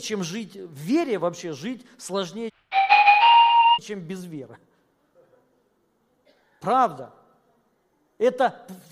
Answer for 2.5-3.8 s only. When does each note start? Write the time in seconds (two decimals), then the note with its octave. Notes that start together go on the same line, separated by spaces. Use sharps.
2.73 G5
2.89 G#5
3.06 G#5
3.20 A#5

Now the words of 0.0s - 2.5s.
чем жить в вере вообще, жить сложнее,